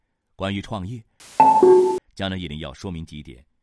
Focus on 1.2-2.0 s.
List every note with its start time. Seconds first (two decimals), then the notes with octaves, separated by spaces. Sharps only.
1.40 A5
1.63 F#4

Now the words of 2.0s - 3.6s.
江南一林要说明几点：